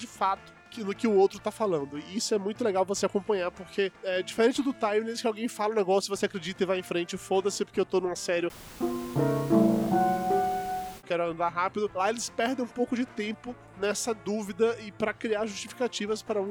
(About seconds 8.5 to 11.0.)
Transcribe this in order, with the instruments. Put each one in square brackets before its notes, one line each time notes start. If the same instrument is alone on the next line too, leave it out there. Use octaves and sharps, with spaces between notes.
[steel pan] B3 F4
[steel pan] C#3 D#4 A#4 [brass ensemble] A3
[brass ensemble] G1 [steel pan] G3 A3 E4
[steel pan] F#3 F4 [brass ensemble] F#5
[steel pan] G4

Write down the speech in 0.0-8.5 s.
de fato no que o outro tá falando. E isso é muito legal você acompanhar, porque é diferente do Timeless, que alguém fala um negócio, você acredita e vai em frente, foda-se porque eu tô numa série, eu